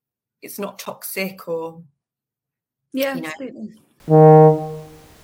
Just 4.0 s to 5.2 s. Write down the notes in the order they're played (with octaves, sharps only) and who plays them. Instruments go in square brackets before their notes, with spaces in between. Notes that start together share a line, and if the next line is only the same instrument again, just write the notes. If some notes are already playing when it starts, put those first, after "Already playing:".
[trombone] D#3